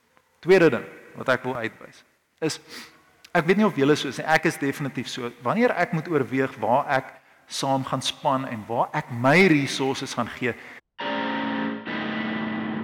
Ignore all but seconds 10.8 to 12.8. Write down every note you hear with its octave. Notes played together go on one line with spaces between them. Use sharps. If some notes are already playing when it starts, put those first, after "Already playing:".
A2 C#4 G#4 C5 D5 A#5
F#2 A2 D3 B3 D#4